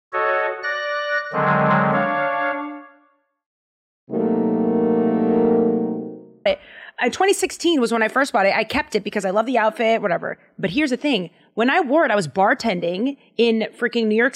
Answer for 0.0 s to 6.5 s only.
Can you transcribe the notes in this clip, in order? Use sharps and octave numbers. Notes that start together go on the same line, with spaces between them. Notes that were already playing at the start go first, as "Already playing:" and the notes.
F#4 A4 C#5 D#5
D5 F#6 A#6
D3 D#3 F#3 G#3 C4
D4 C#5 F5
C3 D#3 F#3 A3 A#3